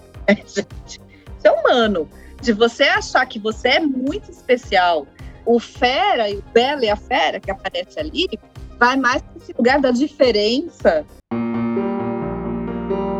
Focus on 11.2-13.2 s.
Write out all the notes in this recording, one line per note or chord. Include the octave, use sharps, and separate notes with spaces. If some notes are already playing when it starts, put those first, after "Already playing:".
A#2
A#2
G3
A#2
A#1
A#2
A#3
G3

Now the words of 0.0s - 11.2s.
né, gente? Isso é humano. De você achar que você é muito especial. O fera e o bela e a fera que aparece ali vai mais para esse lugar da diferença,